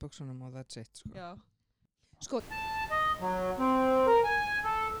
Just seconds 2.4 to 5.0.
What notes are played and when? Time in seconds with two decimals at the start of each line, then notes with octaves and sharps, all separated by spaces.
2.51 A5
2.91 D#5
3.20 F#3
3.59 C4
4.07 A#4
4.24 G#5
4.64 A4